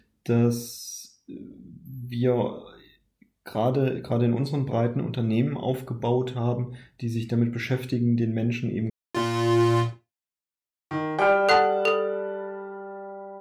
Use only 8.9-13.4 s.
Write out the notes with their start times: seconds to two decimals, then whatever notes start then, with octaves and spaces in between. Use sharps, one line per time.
9.15 A#2 F4
10.91 D#3
11.19 G3 G5 F6
11.49 A4 F#5 A5 F#6
11.85 A4